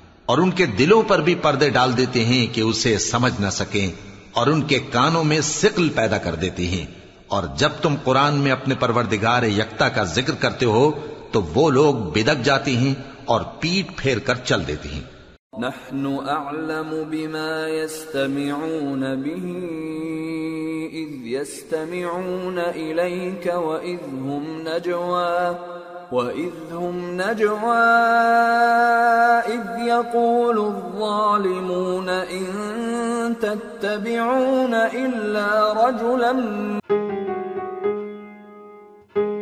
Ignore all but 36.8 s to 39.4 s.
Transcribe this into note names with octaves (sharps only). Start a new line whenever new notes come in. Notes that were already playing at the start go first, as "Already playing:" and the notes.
G#3 G#4
G3 G4
F#4
F#4
G#3 G#4
G#3 G#4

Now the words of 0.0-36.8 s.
اور ان کے دلوں پر بھی پردے ڈال دیتے ہیں کہ اسے سمجھ نہ سکیں اور ان کے کانوں میں سقل پیدا کر دیتے ہیں اور جب تم قرآن میں اپنے پروردگار یکتا کا ذکر کرتے ہو تو وہ لوگ بدک جاتے ہیں اور پیٹ پھیر کر چل دیتے ہیں۔ نحن اعلم بما يستمعون به اذ يستمعون اليك واذ هم نجوا۔ وَإِذْ هُمْ نَجْوَى إِذْ يَقُولُ الظَّالِمُونَ إِن تَتَّبِعُونَ إِلَّا رَجُلًا